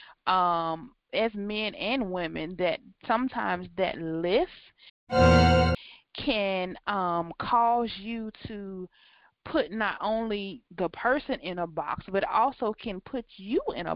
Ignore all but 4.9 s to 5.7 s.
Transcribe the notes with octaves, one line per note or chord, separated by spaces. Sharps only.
E2 A#2 C5 F#5 F6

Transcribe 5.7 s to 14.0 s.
can um cause you to put not only the person in a box, but also can put you in a